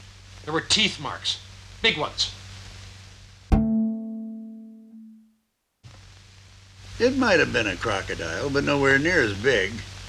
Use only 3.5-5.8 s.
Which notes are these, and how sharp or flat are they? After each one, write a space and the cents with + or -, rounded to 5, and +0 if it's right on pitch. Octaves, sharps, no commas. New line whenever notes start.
A3 +15 C4 +0